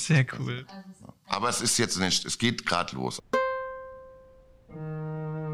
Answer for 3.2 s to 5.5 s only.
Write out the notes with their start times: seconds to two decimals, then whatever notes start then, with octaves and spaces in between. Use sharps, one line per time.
3.33 C5
4.73 D#3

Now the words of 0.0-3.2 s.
Sehr cool. Aber es ist jetzt nicht, es geht gerade los.